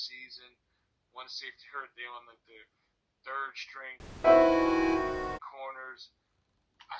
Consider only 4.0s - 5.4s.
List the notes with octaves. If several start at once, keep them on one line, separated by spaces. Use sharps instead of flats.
D#3 E4 F#4 B4 C5 E5 F#5 G#5